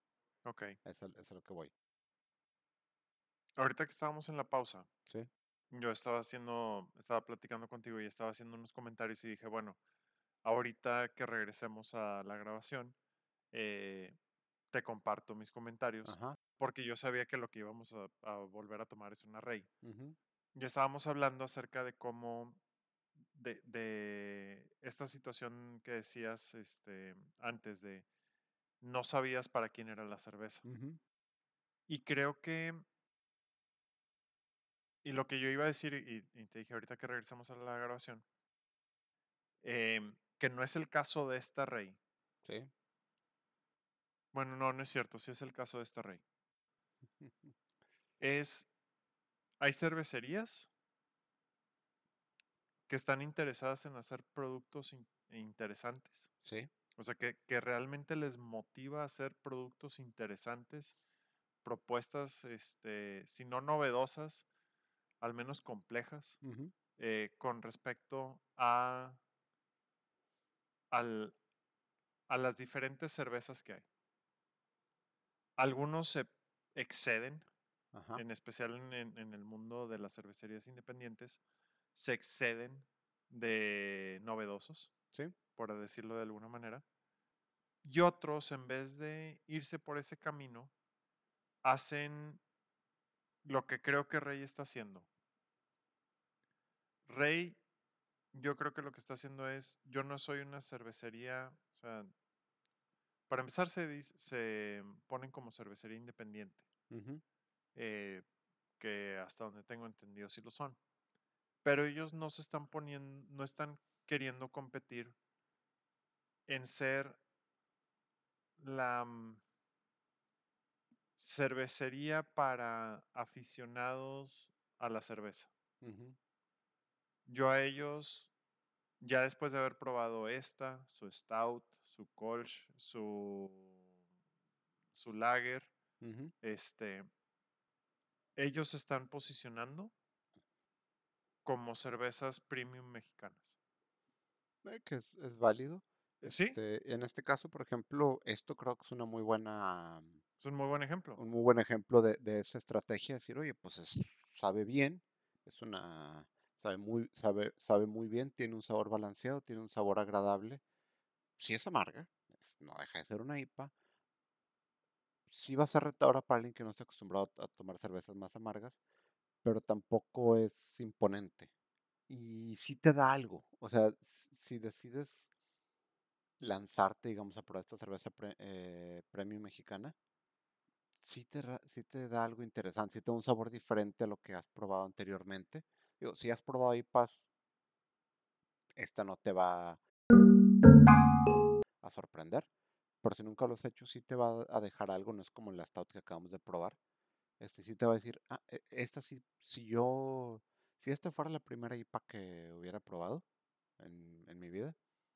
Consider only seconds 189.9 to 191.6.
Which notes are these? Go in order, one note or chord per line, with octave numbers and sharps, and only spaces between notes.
G3 A#3
F2 D3 A3 A#3 C4
F#5 G#5 C6 D6 D#6
G#4